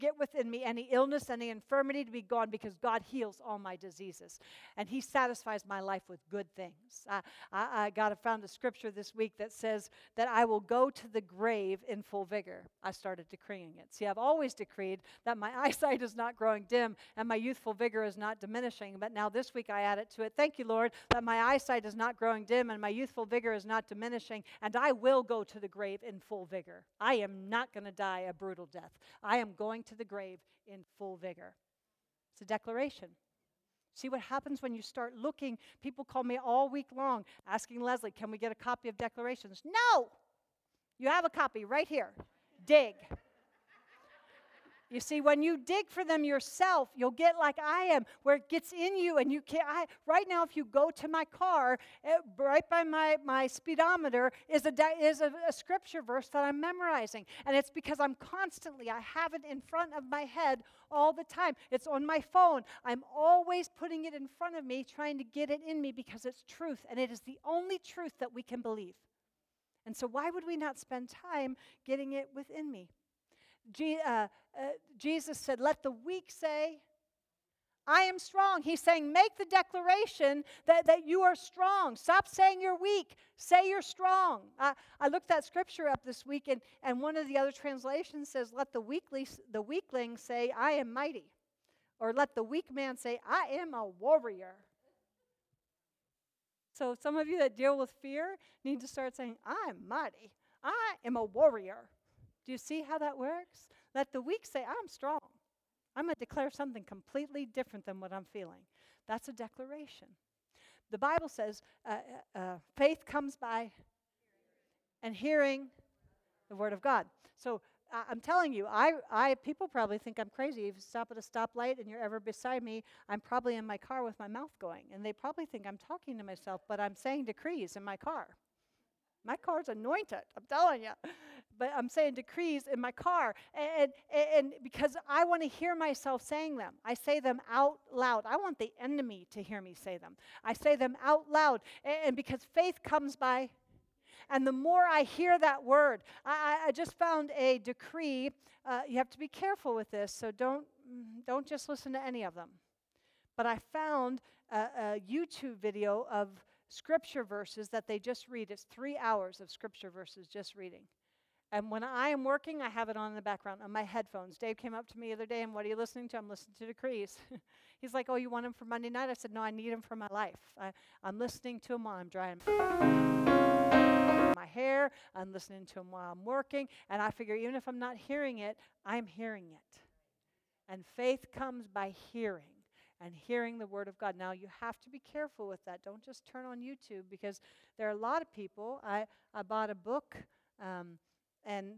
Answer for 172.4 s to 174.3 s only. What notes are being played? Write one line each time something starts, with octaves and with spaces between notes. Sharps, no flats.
G#4
F#4
F4
C3 D#3 G#3 C4 D#4
C#4 F4
C4 D#4
D#4
C#4 F4